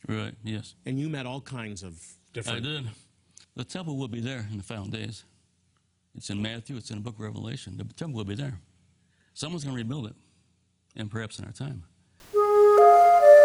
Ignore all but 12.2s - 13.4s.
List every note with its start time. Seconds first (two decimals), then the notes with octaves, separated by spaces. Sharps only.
12.34 G#4
12.78 F5
13.21 D5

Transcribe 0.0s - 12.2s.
Right, yes. And you met all kinds of different. I did. The temple will be there in the final days. It's in Matthew, it's in the book of Revelation. The temple will be there. Someone's going to rebuild it, and perhaps in our time.